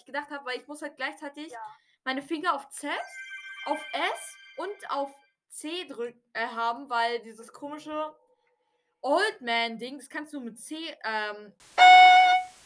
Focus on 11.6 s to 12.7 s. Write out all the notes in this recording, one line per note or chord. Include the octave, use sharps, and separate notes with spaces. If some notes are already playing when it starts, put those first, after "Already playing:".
F#5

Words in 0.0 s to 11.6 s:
ich gedacht habe, weil ich muss halt gleichzeitig Ja. meine Finger auf Z, auf S und auf C drücken äh, haben, weil dieses komische Old Man-Ding, das kannst du mit C ähm,